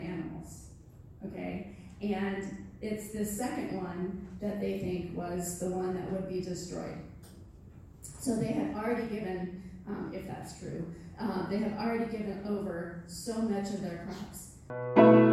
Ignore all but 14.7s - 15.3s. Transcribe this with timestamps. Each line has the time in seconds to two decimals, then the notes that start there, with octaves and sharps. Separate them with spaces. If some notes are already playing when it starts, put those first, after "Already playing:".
Already playing: B2 B4
14.96 B2 A3 E4 B4 E5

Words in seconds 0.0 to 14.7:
animals. Okay, and it's the second one that they think was the one that would be destroyed. So they had already given, um, if that's true, uh, they have already given over so much of their crops